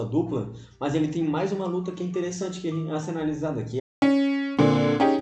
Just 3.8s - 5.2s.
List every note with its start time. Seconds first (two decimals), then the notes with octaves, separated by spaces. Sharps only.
4.02 C#4
4.59 A#2 D3 C4
5.00 C#4 D#4 G4 G#4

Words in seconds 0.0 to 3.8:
dupla, mas ele tem mais uma luta que é interessante que a ser analisada, que